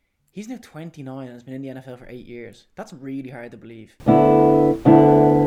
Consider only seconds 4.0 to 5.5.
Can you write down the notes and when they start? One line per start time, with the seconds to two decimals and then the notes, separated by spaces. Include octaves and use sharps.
4.06 D2 D3 B3 E4
4.85 D2 D3 B3 E4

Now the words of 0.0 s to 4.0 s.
he's now twenty nine and has been in the NFL for eight years. That's really hard to believe.